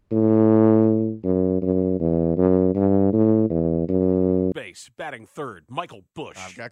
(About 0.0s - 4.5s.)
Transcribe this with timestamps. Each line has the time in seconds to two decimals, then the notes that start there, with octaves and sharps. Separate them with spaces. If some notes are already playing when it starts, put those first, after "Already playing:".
0.12 A2
1.24 F#2
1.62 F#2
2.00 E2
2.37 F#2
2.75 G2
3.13 A2
3.50 E2
3.88 F#2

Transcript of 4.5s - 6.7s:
base, batting third, Michael Busch. I've got